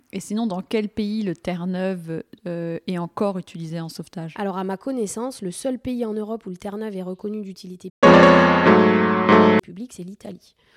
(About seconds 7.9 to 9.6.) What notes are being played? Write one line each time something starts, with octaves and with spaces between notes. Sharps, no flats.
F2 F3 G#3 B3 C#5
D5
C#5
G#2 F#3 A3
G#2 F#3 A3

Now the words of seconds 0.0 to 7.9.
Et sinon, dans quel pays le Terre-Neuve euh, est encore utilisé en sauvetage? Alors, à ma connaissance, le seul pays en Europe où le Terre-Neuve est reconnu d'utilité